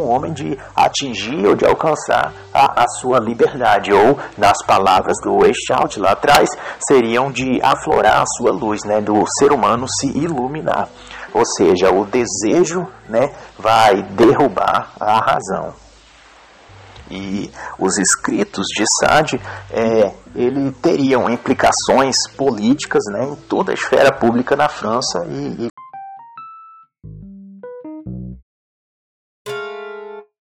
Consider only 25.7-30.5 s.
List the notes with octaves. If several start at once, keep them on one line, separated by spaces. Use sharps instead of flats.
C6
G5
A#5
E6
G#1
G3
B4
D#4
B1
G#3 A3 F5